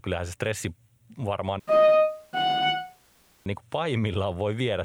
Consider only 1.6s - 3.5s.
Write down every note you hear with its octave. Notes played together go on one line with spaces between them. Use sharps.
D#5
F#5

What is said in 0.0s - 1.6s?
kyllähän se stressi varmaan